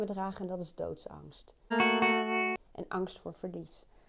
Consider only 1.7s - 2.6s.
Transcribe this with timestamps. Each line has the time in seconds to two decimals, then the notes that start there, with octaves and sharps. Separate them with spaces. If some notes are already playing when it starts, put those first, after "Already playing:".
Already playing: A3 A#3
1.80 F#4
2.02 F#4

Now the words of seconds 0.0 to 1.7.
me draag. En dat is doodsangst.